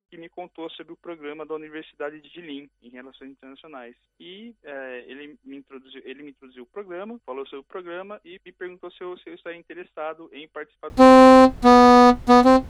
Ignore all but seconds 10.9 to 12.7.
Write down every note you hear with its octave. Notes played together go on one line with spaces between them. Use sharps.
C4
B3
B3
C4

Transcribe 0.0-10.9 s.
que me contou sobre o programa da Universidade de Jilin em Relações Internacionais. E é, ele me introduziu, ele me introduziu o programa, falou sobre o programa e me perguntou se eu, se eu estaria interessado em participar